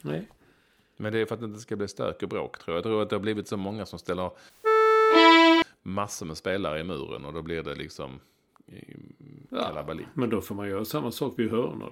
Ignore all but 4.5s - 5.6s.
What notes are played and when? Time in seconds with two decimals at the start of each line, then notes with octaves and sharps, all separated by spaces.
4.66 A4
5.14 E4